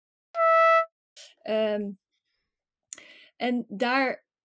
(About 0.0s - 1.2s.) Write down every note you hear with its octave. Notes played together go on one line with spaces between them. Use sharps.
E5